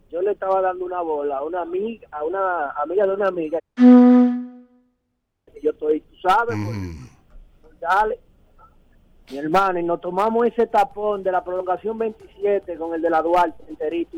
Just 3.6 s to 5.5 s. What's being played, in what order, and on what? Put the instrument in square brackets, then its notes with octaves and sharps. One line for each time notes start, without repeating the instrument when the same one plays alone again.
[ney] B3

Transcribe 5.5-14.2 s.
que yo estoy, tú sabes, pues, dale. Mi hermano, y nos tomamos ese tapón de la prolongación 27 con el de la Duarte enterito.